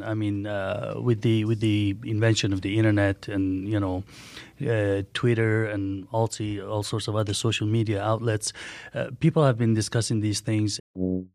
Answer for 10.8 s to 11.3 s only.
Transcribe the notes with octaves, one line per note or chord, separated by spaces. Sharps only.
F#2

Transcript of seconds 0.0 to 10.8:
I mean, uh, with the with the invention of the internet and you know uh, Twitter and also all sorts of other social media outlets. Uh, people have been discussing these things.